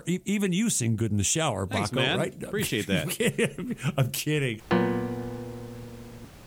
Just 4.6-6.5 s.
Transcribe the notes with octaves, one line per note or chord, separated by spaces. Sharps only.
A#2 F#3 B3 F4